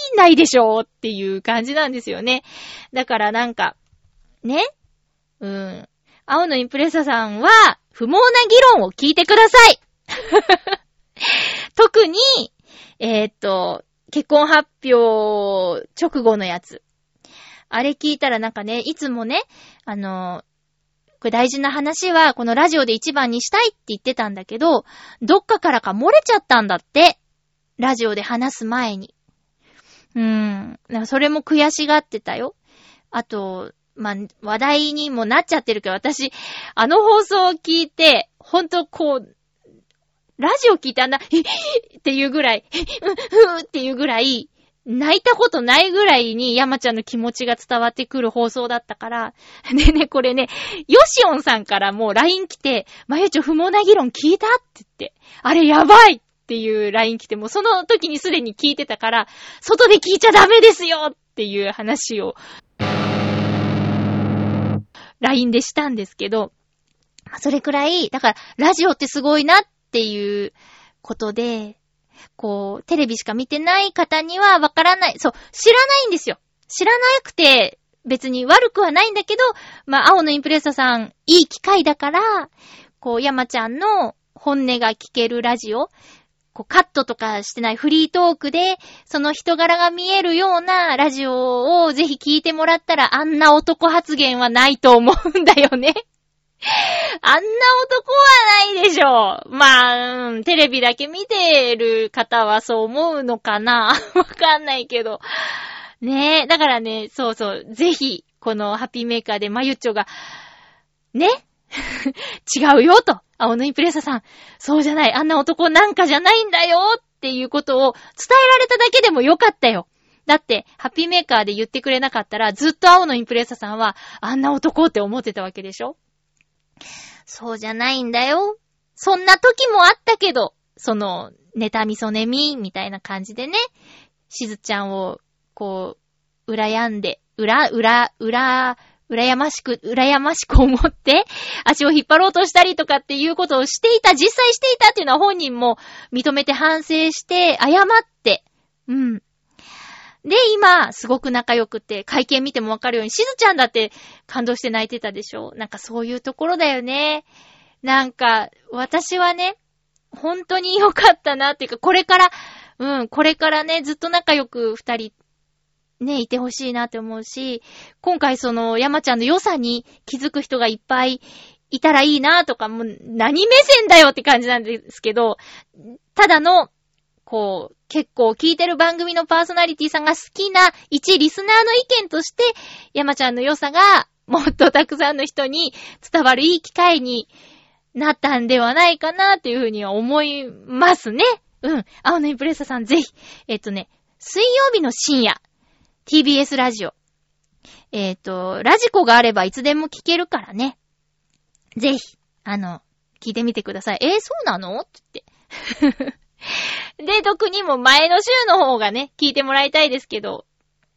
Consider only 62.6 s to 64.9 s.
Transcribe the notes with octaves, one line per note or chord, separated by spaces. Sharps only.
G#2 D3 E3 G3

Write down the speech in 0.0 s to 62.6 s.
ないでしょっていう感じなんですよね。だからなんか、ね？うん。青のインプレッサさんは、不毛な議論を聞いてください特に、えーっと、結婚発表直後のやつ。あれ聞いたらなんかね、いつもね、あの、これ大事な話はこのラジオで一番にしたいって言ってたんだけど、どっかからか漏れちゃったんだって。ラジオで話す前に。うーん。それも悔しがってたよ。あと、まあ、話題にもなっちゃってるけど、私、あの放送を聞いて、ほんとこう、ラジオ聞いてあんな、えっていうぐらい、うん、ふーっていうぐらい、泣いたことないぐらいに山ちゃんの気持ちが伝わってくる放送だったから、でね、これね、ヨシオンさんからもう LINE 来て、まゆちょ不毛な議論聞いたって言って、あれやばいっていう LINE 来て、もうその時にすでに聞いてたから、外で聞いちゃダメですよっていう話を